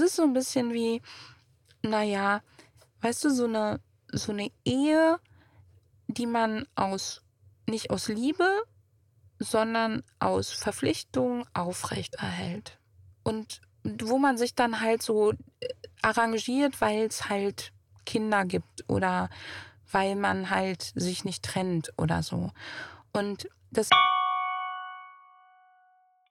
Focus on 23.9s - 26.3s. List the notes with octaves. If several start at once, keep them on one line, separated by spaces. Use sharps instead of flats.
F#5 C#6 D6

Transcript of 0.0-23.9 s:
ist so ein bisschen wie, naja, weißt du, so eine, so eine Ehe, die man aus, nicht aus Liebe, sondern aus Verpflichtung aufrechterhält. Und wo man sich dann halt so arrangiert, weil es halt Kinder gibt oder weil man halt sich nicht trennt oder so. Und das